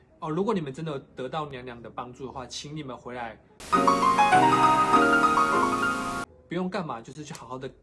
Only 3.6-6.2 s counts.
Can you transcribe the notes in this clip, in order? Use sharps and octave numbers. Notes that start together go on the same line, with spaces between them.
C3 F#3 A#3 C#4 D#6
C#6
C6
G#5
C2 C3 D#3 F#5
A#5
D#6
D#6
D#2 D#3 A#3 C#4 D#6
F6
F6
D#6
C#6
A#2 F3 G#3 C4 C6
C#6
D#6
F6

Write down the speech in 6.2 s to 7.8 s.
不用干嘛，就是去好好的，